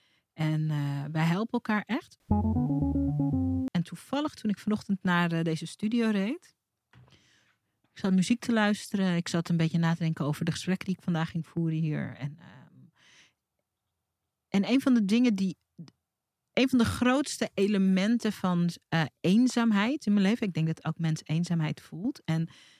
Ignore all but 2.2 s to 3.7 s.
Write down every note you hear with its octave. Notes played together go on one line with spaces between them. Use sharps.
F2 G#3
A3
D3 B3
C#4
D#2 C#4
C#4
D3
C#4
F#2 C4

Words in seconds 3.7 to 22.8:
En toevallig toen ik vanochtend naar deze studio reed. Ik zat muziek te luisteren. Ik zat een beetje na te denken over de gesprekken die ik vandaag ging voeren hier. En, ehm, en een van de dingen die een van de grootste elementen van eh, eenzaamheid in mijn leven, ik denk dat elk mens eenzaamheid voelt, en